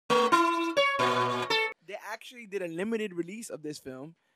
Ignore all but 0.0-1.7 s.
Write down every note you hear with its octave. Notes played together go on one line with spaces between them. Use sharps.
A3
E4
C#5
A#2
A4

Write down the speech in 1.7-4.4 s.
they actually did a limited release of this film